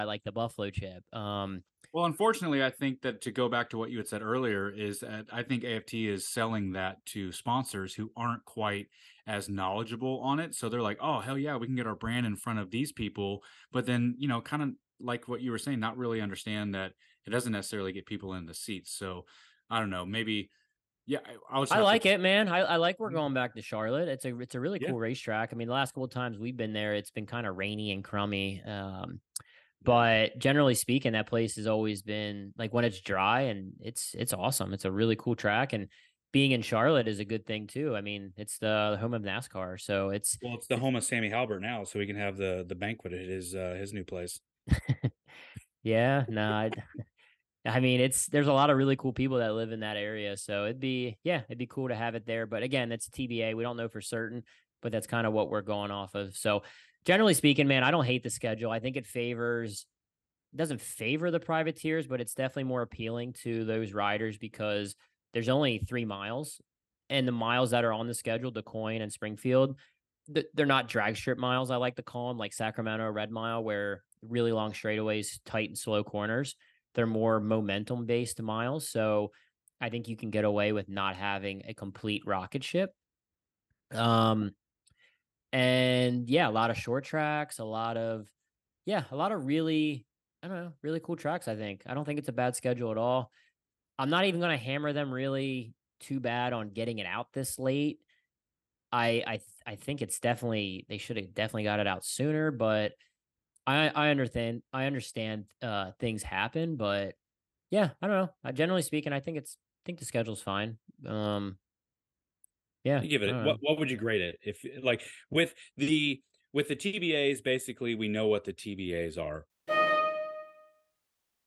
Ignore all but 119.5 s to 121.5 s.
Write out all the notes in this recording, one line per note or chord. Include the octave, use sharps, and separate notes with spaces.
D#5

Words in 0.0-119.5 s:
I like the buffalo chip. Um, well, unfortunately, I think that to go back to what you had said earlier is that I think AFT is selling that to sponsors who aren't quite as knowledgeable on it. So they're like, "Oh, hell yeah, we can get our brand in front of these people," but then you know, kind of like what you were saying, not really understand that it doesn't necessarily get people in the seats. So I don't know, maybe Yeah, I, I like to... it, man. I, I like we're mm-hmm. going back to Charlotte. It's a it's a really cool racetrack. I mean, the last couple times we've been there, it's been kind of rainy and crummy. Um, but generally speaking, that place has always been like when it's dry and it's it's awesome. It's a really cool track, and being in Charlotte is a good thing too. I mean, it's the, home of NASCAR, so it's well, it's the home of Sammy Halbert now, so we can have the the banquet at his uh, his new place. yeah, no, nah, I mean, it's there's a lot of really cool people that live in that area. So it'd be, yeah, it'd be cool to have it there. But again, that's TBA. We don't know for certain, but that's kind of what we're going off of. So generally speaking, man, I don't hate the schedule. I think it favors it doesn't favor the privateers, but it's definitely more appealing to those riders because there's only three miles. And the miles that are on the schedule, Du Quoin and Springfield, they're not drag strip miles, I like to call them, like Sacramento Red Mile, where really long straightaways, tight and slow corners they're more momentum based miles. So I think you can get away with not having a complete rocket ship. Um, and yeah, a lot of short tracks, a lot of, yeah, a lot of really, I don't know, really cool tracks. I think I don't think it's a bad schedule at all. I'm not even going to hammer them really too bad on getting it out this late. I I I think it's definitely they should have definitely got it out sooner, but I I understand I understand uh things happen, but yeah, I don't know. I, generally speaking, I think it's I think the schedule's fine. Um yeah. You give it what what would you grade it? If like with the with the TBAs, basically we know what the TBAs are.